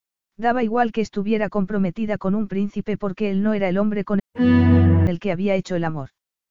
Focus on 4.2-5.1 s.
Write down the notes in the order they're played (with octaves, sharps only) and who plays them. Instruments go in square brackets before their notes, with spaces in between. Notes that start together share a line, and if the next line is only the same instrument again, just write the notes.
[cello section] F#2 E3 B3